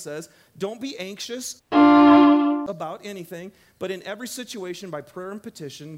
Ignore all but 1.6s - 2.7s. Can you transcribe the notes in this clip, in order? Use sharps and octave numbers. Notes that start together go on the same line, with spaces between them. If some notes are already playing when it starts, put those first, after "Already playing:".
D4 F4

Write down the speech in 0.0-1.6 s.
says, Don't be anxious